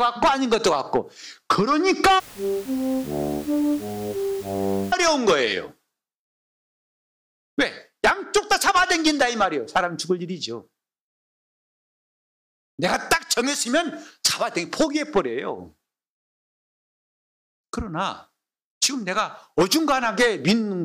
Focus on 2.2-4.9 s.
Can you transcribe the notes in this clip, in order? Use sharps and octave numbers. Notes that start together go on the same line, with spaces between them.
G3
C4
D2
D4
G#2
G4
G2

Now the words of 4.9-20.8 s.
어려운 거예요. 왜? 양쪽 다 잡아당긴다 이 말이에요. 사람 죽을 일이죠. 내가 딱 정했으면 잡아당기 포기해버려요. 그러나 지금 내가 어중간하게 믿는